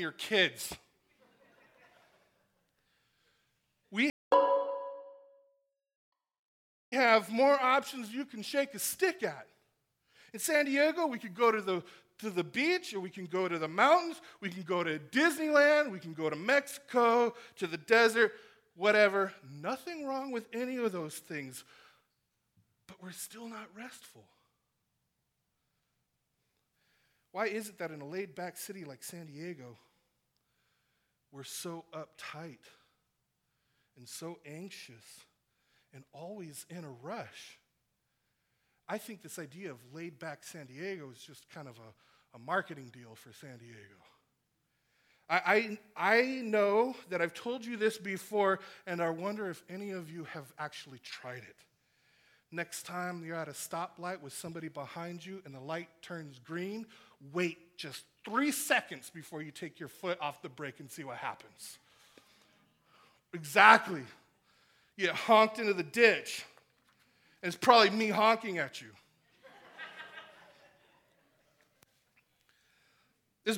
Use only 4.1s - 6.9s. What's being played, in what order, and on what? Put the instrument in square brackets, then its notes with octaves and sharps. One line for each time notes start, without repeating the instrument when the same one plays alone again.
[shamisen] C#5 B5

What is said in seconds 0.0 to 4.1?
your kids. we